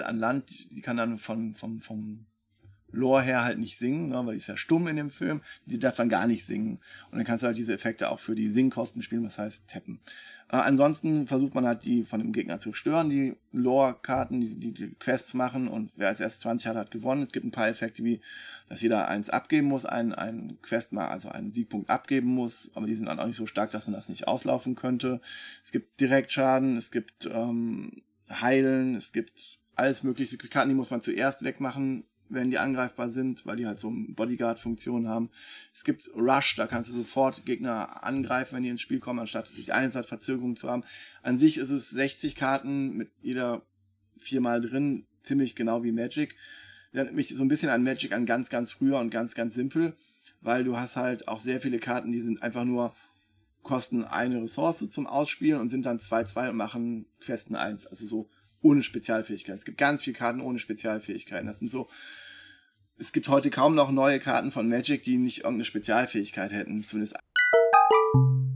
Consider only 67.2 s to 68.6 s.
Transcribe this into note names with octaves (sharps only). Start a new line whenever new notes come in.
F#6 B6
A#4 E5
G5 G#5 D#6
A4 B5 D6
C3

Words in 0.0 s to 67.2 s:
an Land, die kann dann von, vom, vom Lore her halt nicht singen, ne, weil die ist ja stumm in dem Film. Die darf dann gar nicht singen. Und dann kannst du halt diese Effekte auch für die Singkosten spielen, was heißt tappen. Äh, ansonsten versucht man halt die von dem Gegner zu stören, die Lore-Karten, die, die, die Quests machen und wer als erst 20 hat, hat gewonnen. Es gibt ein paar Effekte wie, dass jeder eins abgeben muss, einen, einen Quest mal, also einen Siegpunkt abgeben muss, aber die sind dann auch nicht so stark, dass man das nicht auslaufen könnte. Es gibt Direktschaden, es gibt ähm, Heilen, es gibt alles mögliche. Karten, die muss man zuerst wegmachen, wenn die angreifbar sind, weil die halt so Bodyguard-Funktion haben. Es gibt Rush, da kannst du sofort Gegner angreifen, wenn die ins Spiel kommen, anstatt die eine Zeit Verzögerung zu haben. An sich ist es 60 Karten mit jeder viermal drin, ziemlich genau wie Magic. Erinnert mich so ein bisschen an Magic an ganz, ganz früher und ganz, ganz simpel, weil du hast halt auch sehr viele Karten, die sind einfach nur kosten eine Ressource zum Ausspielen und sind dann 2-2 und machen Questen 1. Also so ohne Spezialfähigkeiten. Es gibt ganz viele Karten ohne Spezialfähigkeiten. Das sind so, es gibt heute kaum noch neue Karten von Magic, die nicht irgendeine Spezialfähigkeit hätten, zumindest